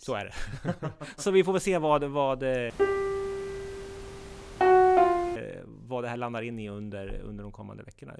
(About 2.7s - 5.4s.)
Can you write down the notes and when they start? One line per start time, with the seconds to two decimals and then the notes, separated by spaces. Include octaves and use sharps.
2.80 G4
4.61 F#4
4.97 F4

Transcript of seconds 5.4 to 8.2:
vad det här landar in i under, under de kommande veckorna.